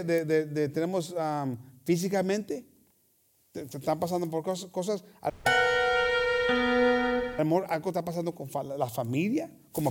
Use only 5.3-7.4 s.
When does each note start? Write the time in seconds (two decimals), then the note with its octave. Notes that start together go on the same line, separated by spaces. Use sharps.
5.46 A#4 B4 F#5
6.49 B3